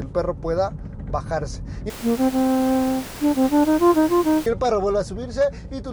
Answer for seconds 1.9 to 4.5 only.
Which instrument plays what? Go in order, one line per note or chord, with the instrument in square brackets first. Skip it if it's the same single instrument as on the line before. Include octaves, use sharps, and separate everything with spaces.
[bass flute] A#3
C4
C4
D4
C4
D4
D#4
F4
D#4
F4
D#4